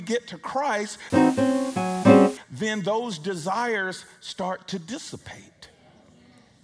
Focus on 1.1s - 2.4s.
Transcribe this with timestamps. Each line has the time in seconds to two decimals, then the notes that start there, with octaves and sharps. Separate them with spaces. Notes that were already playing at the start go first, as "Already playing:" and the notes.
1.12 E3 C4 C#4 D#4 F#4
1.37 C4 C#4
1.76 F#3 G#5
2.05 G3 C4 C#4 F#4 G#4 C5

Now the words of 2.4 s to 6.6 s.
then those desires start to dissipate.